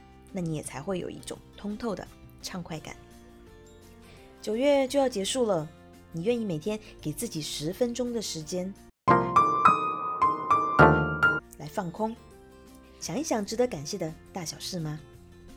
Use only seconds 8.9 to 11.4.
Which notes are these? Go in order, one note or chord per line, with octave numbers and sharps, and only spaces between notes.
C2 A#2 F3 A#3 C6
D6
D#6
C6
D6
D#2 D3 F3 A3 F6
F6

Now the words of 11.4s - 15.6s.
来放空，想一想值得感谢的大小事吗？